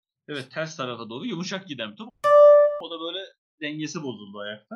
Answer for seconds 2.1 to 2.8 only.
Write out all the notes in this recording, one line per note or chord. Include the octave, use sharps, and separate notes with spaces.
D5